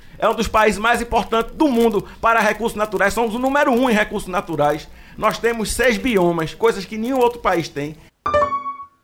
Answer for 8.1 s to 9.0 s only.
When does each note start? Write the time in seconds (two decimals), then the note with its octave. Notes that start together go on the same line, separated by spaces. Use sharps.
8.26 D6
8.34 D5
8.42 C#6